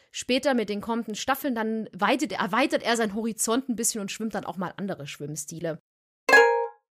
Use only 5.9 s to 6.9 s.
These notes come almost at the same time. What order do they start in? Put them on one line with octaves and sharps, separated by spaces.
C5 G#5 A#4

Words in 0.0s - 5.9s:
Später mit den kommenden Staffeln dann weitet, erweitert er seinen Horizont ein bisschen und schwimmt dann auch mal andere Schwimmstile.